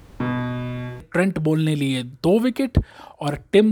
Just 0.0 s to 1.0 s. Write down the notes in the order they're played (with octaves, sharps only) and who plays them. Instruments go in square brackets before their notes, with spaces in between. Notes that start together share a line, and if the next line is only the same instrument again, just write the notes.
[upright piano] B2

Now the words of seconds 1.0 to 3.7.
ट्रेंट बोल ने लिए दो विकेट और टिम